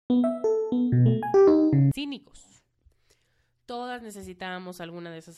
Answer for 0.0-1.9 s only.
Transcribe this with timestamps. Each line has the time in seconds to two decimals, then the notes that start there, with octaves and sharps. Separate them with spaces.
0.10 B3
0.24 E5
0.44 A4
0.72 B3
0.92 B2
1.06 A3
1.23 G#5
1.34 G4
1.47 D#4
1.73 C#3